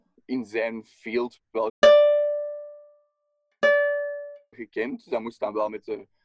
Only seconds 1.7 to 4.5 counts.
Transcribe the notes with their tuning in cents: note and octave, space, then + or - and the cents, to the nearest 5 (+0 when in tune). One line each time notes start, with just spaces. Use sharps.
D5 +5
D5 -25